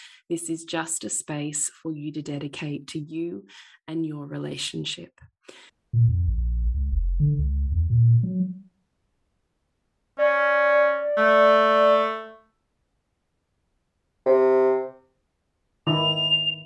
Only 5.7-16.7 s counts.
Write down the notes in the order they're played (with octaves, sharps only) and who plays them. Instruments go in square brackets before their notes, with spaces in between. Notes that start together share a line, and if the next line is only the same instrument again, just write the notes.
[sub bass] A#2
F2
A#1
C#2
F1
D3
C#2
E2
A#2
F#3
[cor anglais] C#4 [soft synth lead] D5
[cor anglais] A3
[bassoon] C3
[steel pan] D#3 E4 [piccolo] F7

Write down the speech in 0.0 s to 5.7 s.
This is just a space for you to dedicate to you and your relationship.